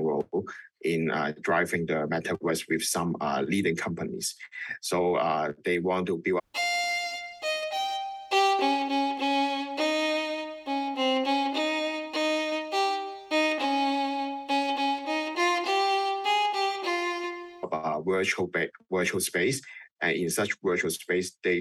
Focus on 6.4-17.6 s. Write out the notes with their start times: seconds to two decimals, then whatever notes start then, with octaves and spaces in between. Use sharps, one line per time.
6.55 F5
7.43 D#5
7.72 G5
8.32 G4
8.61 C#4
8.90 C#4
9.19 C#4
9.78 D#4
10.67 C#4
10.96 C4
11.25 C#4
11.55 D#4
12.13 D#4
12.72 G4
13.31 D#4
13.60 C#4
14.49 C#4
14.77 C#4
15.07 D#4
15.37 F4
15.66 G4
16.25 G#4
16.54 G4
16.84 F4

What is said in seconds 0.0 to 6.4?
role in uh, driving the metaverse with some uh, leading companies. So uh, they want to build